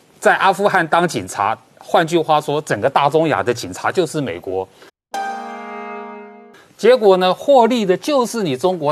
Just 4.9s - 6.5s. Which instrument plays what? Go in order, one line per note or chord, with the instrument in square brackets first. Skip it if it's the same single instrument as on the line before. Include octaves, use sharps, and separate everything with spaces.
[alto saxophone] G#3 [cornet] A#3 [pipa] G5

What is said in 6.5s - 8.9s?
结果呢，获利的就是你中国。